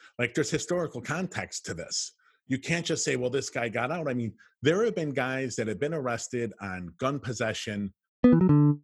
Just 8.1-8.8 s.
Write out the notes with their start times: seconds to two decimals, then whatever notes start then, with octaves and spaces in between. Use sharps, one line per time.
8.24 B3
8.32 E3
8.41 F#3
8.49 D3